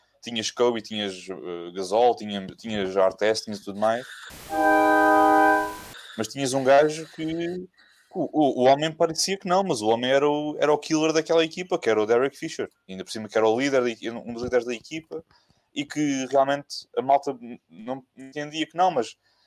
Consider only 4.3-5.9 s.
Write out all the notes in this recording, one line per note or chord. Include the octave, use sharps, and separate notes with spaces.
D#4 G#4 B4 D#5 G5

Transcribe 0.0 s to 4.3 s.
tinhas Kobe, tinhas uh, Gasol, tinhas, tinhas Artest, tinhas tudo mais,